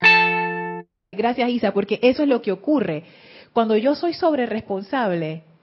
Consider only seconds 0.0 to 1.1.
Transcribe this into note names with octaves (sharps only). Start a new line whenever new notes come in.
F3 A4 A5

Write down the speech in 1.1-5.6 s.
Gracias, Isa, porque eso es lo que ocurre. Cuando yo soy sobre responsable,